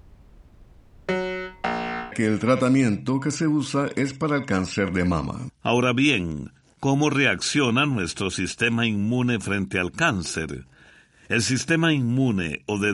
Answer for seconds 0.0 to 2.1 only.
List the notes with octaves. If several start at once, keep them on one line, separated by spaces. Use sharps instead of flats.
F#3
A#1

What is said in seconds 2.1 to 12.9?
que el tratamiento que se usa es para el cáncer de mama. Ahora bien, ¿cómo reacciona nuestro sistema inmune frente al cáncer? El sistema inmune o de